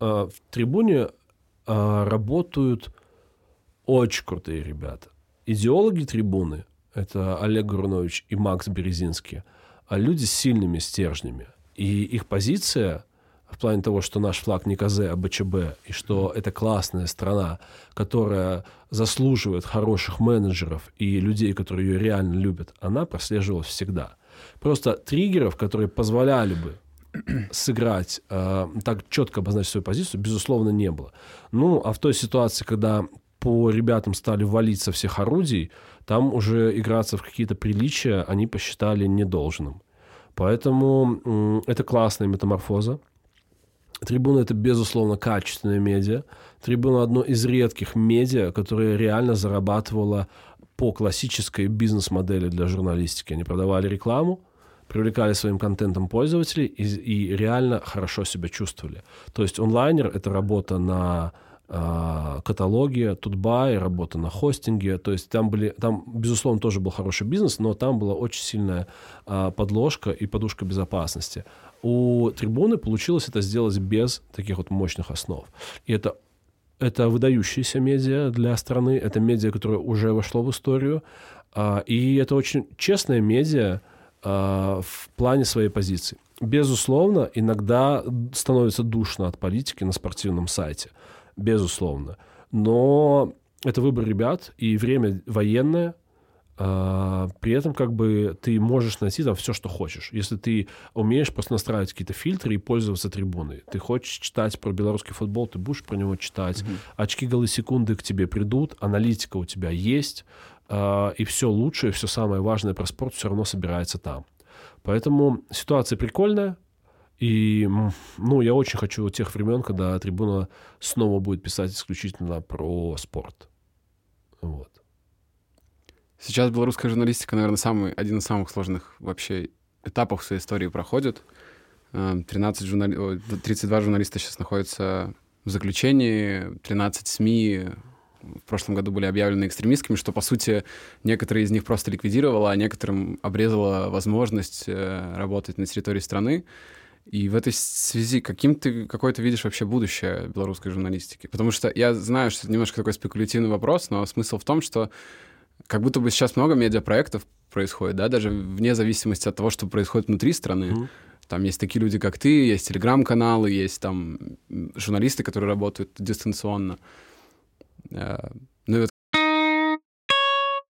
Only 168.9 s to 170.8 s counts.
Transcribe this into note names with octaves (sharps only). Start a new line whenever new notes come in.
D#4
C#5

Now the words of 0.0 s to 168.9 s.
В трибуне работают очень крутые ребята. Идеологи трибуны– это Олег Гурнович и Макс Березинский, а люди с сильными стержнями. И их позиция в плане того, что наш флаг не КЗ, а БЧБ, и что это классная страна, которая заслуживает хороших менеджеров и людей, которые ее реально любят, она прослеживалась всегда. Просто триггеров, которые позволяли бы сыграть, э, так четко обозначить свою позицию, безусловно, не было. Ну, а в той ситуации, когда по ребятам стали валить со всех орудий, там уже играться в какие-то приличия они посчитали недолжным. Поэтому это классная метаморфоза. Трибуна— это, безусловно, качественное медиа. Трибуна— одно из редких медиа, которое реально зарабатывало по классической бизнес-модели для журналистики. Они продавали рекламу, привлекали своим контентом пользователей и, и реально хорошо себя чувствовали. То есть онлайнер— это работа на э, каталоге, Тутбай, работа на хостинге. То есть там, были, там, безусловно, тоже был хороший бизнес, но там была очень сильная э, подложка и подушка безопасности. У трибуны получилось это сделать без таких вот мощных основ. И это это выдающиеся медиа для страны, это медиа, которое уже вошло в историю, а, и это очень честное медиа, в плане своей позиции. Безусловно, иногда становится душно от политики на спортивном сайте. Безусловно. Но это выбор ребят, и время военное. Э, при этом как бы ты можешь найти там все, что хочешь. Если ты умеешь просто настраивать какие-то фильтры и пользоваться трибуной. Ты хочешь читать про белорусский футбол, ты будешь про него читать. Mm-hmm. Очки голы секунды к тебе придут, аналитика у тебя есть. А, и все лучшее, все самое важное про спорт все равно собирается там. Поэтому ситуация прикольная, и ну, я очень хочу тех времен, когда трибуна снова будет писать исключительно про спорт. Вот. Сейчас белорусская журналистика, наверное, самый, один из самых сложных вообще этапов своей истории проходит. 13 журнали... 32 журналиста сейчас находятся в заключении, 13 СМИ в прошлом году были объявлены экстремистскими, что, по сути, некоторые из них просто ликвидировала, а некоторым обрезала возможность э, работать на территории страны. И в этой связи каким ты, какой ты видишь вообще будущее белорусской журналистики? Потому что я знаю, что это немножко такой спекулятивный вопрос, но смысл в том, что как будто бы сейчас много медиапроектов происходит, да, даже вне зависимости от того, что происходит внутри страны. Mm-hmm. Там есть такие люди, как ты, есть телеграм-каналы, есть там журналисты, которые работают дистанционно. Э, ну и вот